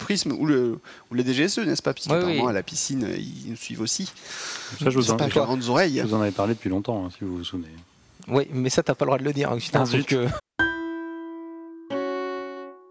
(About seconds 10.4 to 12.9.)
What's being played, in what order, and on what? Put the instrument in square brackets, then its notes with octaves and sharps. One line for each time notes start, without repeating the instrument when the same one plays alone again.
[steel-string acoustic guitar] E4 [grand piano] G6
[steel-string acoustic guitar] C#4 [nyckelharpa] F#4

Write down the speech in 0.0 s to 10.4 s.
Prism ou le ou les DGSE, n'est-ce pas oui. à la piscine, ils nous suivent aussi. Ça, je vous, en, pas je grandes oreilles. vous en avais parlé depuis longtemps, hein, si vous vous souvenez. Oui, mais ça t'as pas le droit de le dire. hein, putain, Ah,